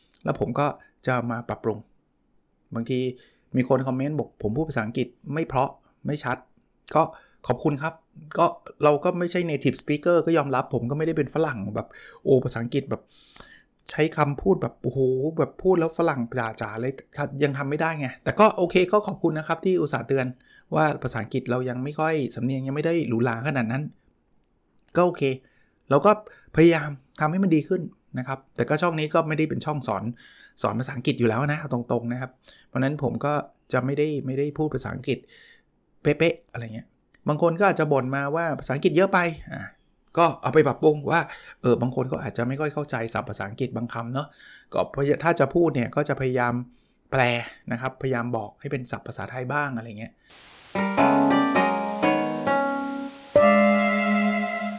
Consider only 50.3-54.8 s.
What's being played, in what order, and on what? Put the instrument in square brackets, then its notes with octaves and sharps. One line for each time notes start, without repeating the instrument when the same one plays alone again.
[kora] G3 A#4
C#3 G#3 A3 B3
G4 D5
F#3 G#3 A#4 D#5
D#3 B3 C#5
C#4
[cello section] G#3 E5 F5 [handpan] D5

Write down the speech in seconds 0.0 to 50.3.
แล้วผมก็จะมาปรับปรุงบางทีมีคนคอมเมนต์บอกผมพูดภาษาอังกฤษไม่เพราะไม่ชัดก็ขอบคุณครับก็ เราก็ไม่ใช่ native speaker ก็ยอมรับผมก็ไม่ได้เป็นฝรั่งแบบ โอ้ภาษาอังกฤษแบบใช้คำพูดแบบโอ้โหแบบพูดแล้วฝรั่งจ๋าๆเลยยังทำไม่ได้ไง แต่ก็โอเคก็ขอบคุณนะครับที่อุตส่าห์เตือนว่าภาษาอังกฤษเรายังไม่ค่อยสำเนียงยังไม่ได้หรูหราขนาดนั้นก็โอเคเราก็พยายามทำให้มันดีขึ้นนะครับ แต่ก็ช่องนี้ก็ไม่ได้เป็นช่องสอนสอนภาษาอังกฤษอยู่แล้วนะตรงๆนะครับเพราะนั้นผมก็จะไม่ได้ไม่ได้พูดภาษาอังกฤษเป๊ะๆอะไรเงี้ยบางคนก็อาจจะบ่นมาว่าภาษาอังกฤษเยอะไปอ่าก็เอาไปปรับปรุงว่าเออบางคนก็อาจจะไม่ค่อยเข้าใจศัพท์ภาษาอังกฤษบางคำเนาะก็ถ้าจะพูดเนี่ยก็จะพยายามแปลนะครับพยายามบอกให้เป็นศัพท์ภาษาไทยบ้างอะไรเงี้ย